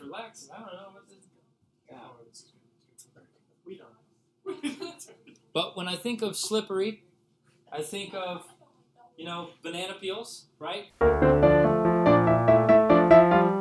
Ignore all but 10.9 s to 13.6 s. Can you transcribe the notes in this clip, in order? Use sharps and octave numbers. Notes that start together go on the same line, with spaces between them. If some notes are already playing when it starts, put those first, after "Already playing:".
D2 A#3 A#4
D3 C4 C5
F3 D4 D5
A3
F3
A#2 D4 D5
A#2 E4 E5
A3 E4 E5
A3 E4 E5
F3 D4 D5
F3 E4 E5
G3 F4 F5